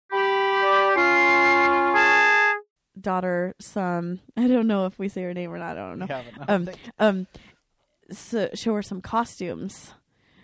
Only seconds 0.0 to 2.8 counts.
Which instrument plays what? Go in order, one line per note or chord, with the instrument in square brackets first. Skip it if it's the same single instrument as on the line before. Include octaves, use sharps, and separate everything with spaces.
[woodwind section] G4 [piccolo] B5
[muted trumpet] D5
[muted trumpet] C#4 [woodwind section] F4 [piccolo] C7
[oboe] G#4 [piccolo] A5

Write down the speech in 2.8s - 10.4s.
daughter some. I don't know if we say her name or not. I don't know. Yeah, I don't um, think- um, so show her some costumes,